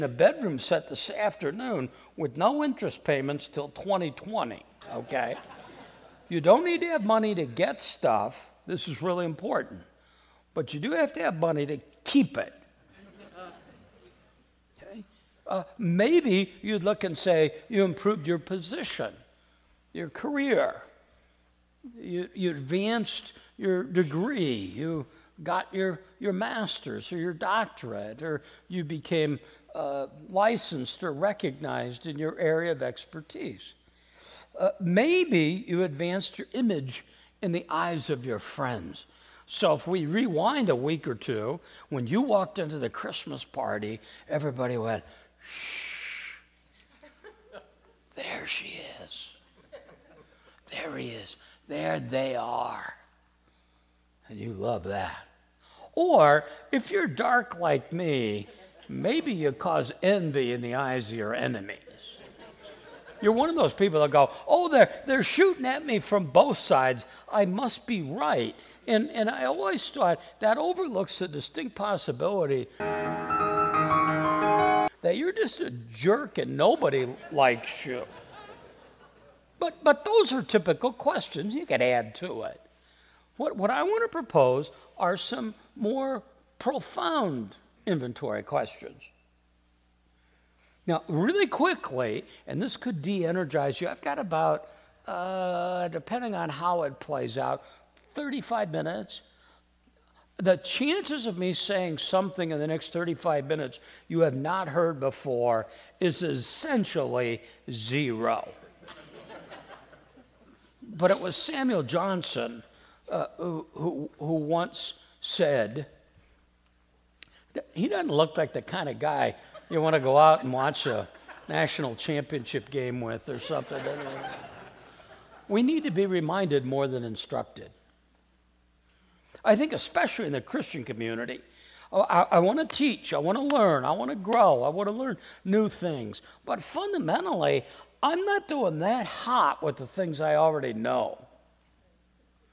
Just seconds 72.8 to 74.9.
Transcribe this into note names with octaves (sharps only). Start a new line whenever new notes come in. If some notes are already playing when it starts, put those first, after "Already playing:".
Already playing: E2 D#3 G#3
E2
E6
G#3 D#6
E6
D#3 D#6
C#6
D#3
C6
G#3 G#5
F#5